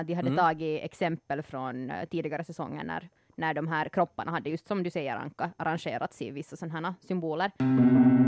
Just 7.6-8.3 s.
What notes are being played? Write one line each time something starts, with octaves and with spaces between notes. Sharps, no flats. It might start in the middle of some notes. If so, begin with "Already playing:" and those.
Already playing: C3
B2
C3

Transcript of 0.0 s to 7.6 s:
De hade tagit exempel från eh, tidigare säsonger när, när de här kropparna hade just som du säger Anka, arrangerats i vissa sådana symboler.